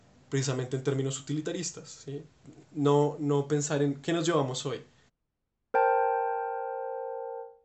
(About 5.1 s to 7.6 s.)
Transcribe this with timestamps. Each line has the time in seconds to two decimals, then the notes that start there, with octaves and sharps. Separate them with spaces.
5.74 A#4 C5 G5 A5